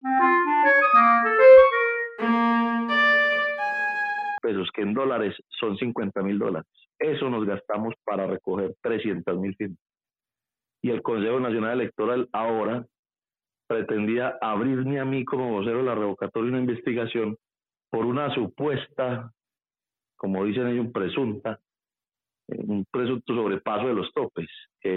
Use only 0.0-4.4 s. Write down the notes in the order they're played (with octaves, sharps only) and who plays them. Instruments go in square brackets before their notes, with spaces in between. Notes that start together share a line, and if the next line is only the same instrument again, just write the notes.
[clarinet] C4
F4
D4
C#5
D#6
A#3
A4
C5
C#6
A#4
[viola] A#3
D5
G#5